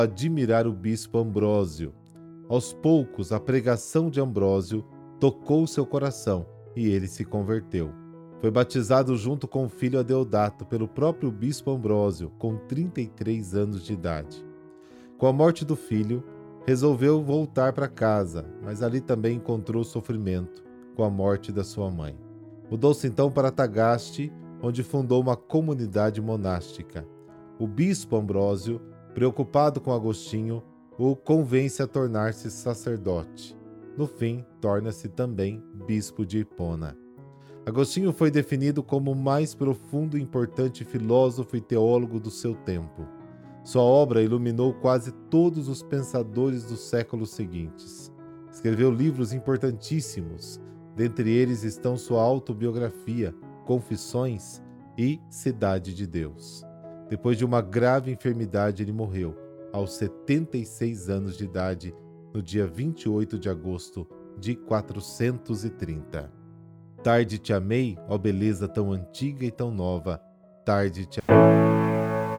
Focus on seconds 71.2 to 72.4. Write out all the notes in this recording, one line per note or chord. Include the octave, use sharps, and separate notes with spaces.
A2 E3 A3 C#4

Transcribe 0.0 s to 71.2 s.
a admirar o bispo Ambrósio. Aos poucos, a pregação de Ambrósio tocou seu coração e ele se converteu. Foi batizado junto com o filho Adeodato pelo próprio bispo Ambrósio, com 33 anos de idade. Com a morte do filho, resolveu voltar para casa, mas ali também encontrou sofrimento com a morte da sua mãe. Mudou-se então para Tagaste, onde fundou uma comunidade monástica. O bispo Ambrósio, preocupado com Agostinho, o convence a tornar-se sacerdote. No fim, torna-se também bispo de Hipona. Agostinho foi definido como o mais profundo e importante filósofo e teólogo do seu tempo. Sua obra iluminou quase todos os pensadores dos séculos seguintes. Escreveu livros importantíssimos, Dentre eles estão sua autobiografia, Confissões e Cidade de Deus. Depois de uma grave enfermidade, ele morreu, aos 76 anos de idade, no dia 28 de agosto de 430. Tarde te amei, ó beleza tão antiga e tão nova, tarde te